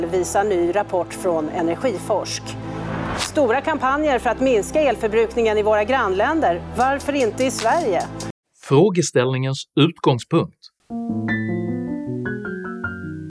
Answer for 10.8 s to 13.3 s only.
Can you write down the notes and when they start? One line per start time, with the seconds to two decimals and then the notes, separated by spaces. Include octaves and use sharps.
10.90 A#3
11.09 A2
11.28 A2 A6 B6
11.48 F3
11.68 B3
11.87 D4
12.06 B2
12.25 G#3 F#6 G#6
12.45 F#3 F6 G6
12.64 A#3 E6 F#6
12.83 F#2 F6 G6
13.03 D#3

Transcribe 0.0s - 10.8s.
visar ny rapport från Energiforsk. Stora kampanjer för att minska elförbrukningen i våra grannländer, varför inte i Sverige? Frågeställningens utgångspunkt